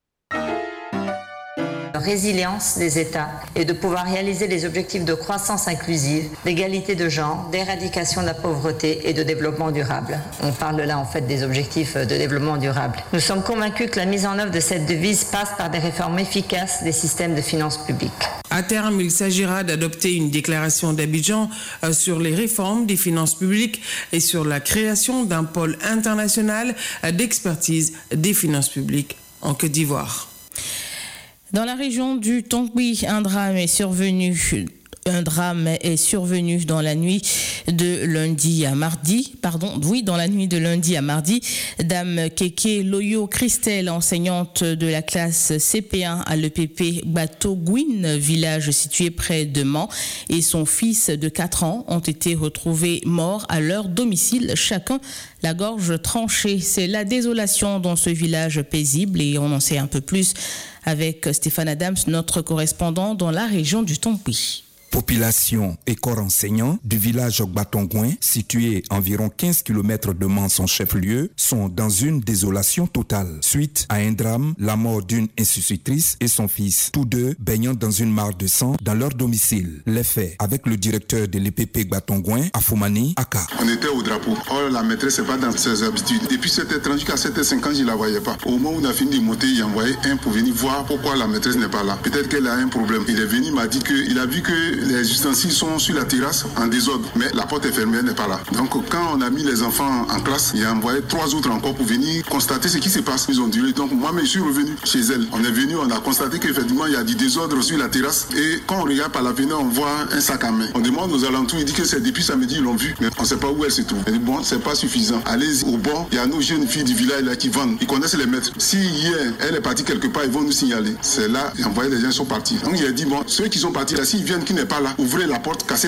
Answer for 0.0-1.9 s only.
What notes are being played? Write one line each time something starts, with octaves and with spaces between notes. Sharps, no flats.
D#2 D#4 D#5 E6 A#6
E4 F4 G#4 A4
G2 G3 E4
D5 F#5
C#3 E3 D4